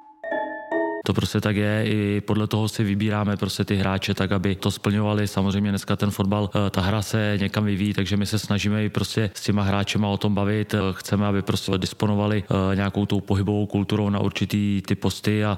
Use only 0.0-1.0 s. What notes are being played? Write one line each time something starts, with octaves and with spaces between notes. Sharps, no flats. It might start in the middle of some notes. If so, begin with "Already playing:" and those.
Already playing: D#4
E5
D#4 D#5
E4 G#4 E5